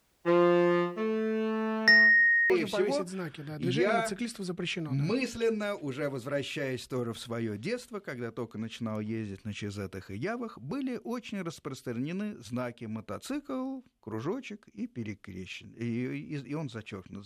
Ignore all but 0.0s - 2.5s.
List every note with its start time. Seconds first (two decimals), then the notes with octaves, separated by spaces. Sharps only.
0.26 F3
0.98 A3
1.88 A#6